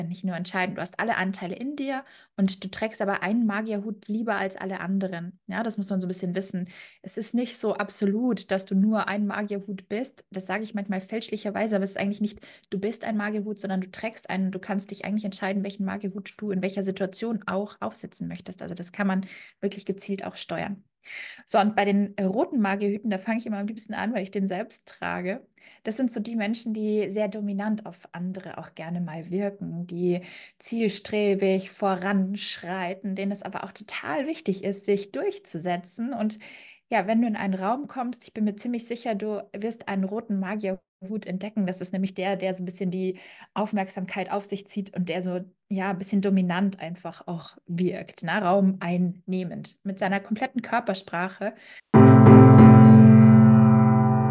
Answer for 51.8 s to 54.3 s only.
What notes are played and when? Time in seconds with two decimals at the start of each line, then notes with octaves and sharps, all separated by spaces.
51.94 A2 C3
52.26 A2 C3
52.58 A2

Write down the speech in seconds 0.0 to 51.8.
nicht nur entscheiden, du hast alle Anteile in dir und du trägst aber einen Magierhut lieber als alle anderen. Ja, das muss man so ein bisschen wissen. Es ist nicht so absolut, dass du nur ein Magierhut bist. Das sage ich manchmal fälschlicherweise, aber es ist eigentlich nicht, du bist ein Magierhut, sondern du trägst einen. Du kannst dich eigentlich entscheiden, welchen Magierhut du in welcher Situation auch aufsetzen möchtest. Also das kann man wirklich gezielt auch steuern. So, und bei den äh, roten Magierhüten, da fange ich immer am liebsten an, weil ich den selbst trage. Das sind so die Menschen, die sehr dominant auf andere auch gerne mal wirken, die zielstrebig voranschreiten, denen es aber auch total wichtig ist, sich durchzusetzen. Und ja, wenn du in einen Raum kommst, ich bin mir ziemlich sicher, du wirst einen roten Magierhut entdecken. Das ist nämlich der, der so ein bisschen die Aufmerksamkeit auf sich zieht und der so, ja, ein bisschen dominant einfach auch wirkt, ne? Raum einnehmend mit seiner kompletten Körpersprache